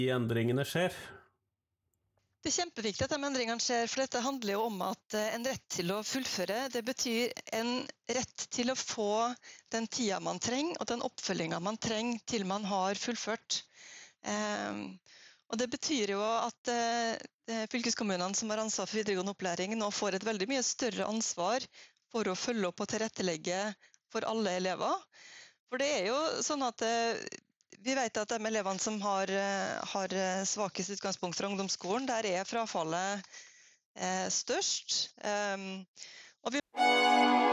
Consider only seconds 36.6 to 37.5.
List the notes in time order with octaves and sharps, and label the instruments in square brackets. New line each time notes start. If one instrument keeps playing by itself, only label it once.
[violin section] B3 D4 F4 G#4 F#5